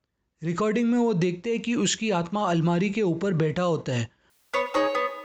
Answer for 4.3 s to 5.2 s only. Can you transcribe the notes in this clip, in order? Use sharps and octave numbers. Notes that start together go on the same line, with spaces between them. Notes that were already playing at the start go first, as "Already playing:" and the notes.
B3 C#5
D#4 G#4 C#5
B3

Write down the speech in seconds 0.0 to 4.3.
रिकॉर्डिंग में वो देखते हैं कि उसकी आत्मा अलमारी के ऊपर बैठा होता है